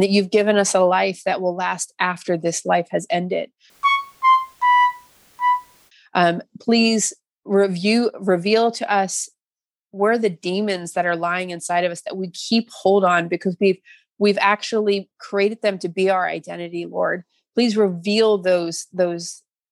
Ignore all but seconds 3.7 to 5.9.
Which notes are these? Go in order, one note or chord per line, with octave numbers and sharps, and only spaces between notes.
C#6
C6
B5
B5